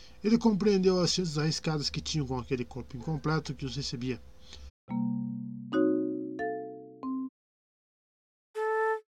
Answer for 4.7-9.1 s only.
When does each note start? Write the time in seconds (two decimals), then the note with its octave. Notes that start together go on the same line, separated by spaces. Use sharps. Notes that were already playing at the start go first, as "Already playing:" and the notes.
4.88 C3 G3 A#3
5.72 C4 D#4 F#4 C#5
6.39 A4 F5 A6
7.03 C4
8.55 A4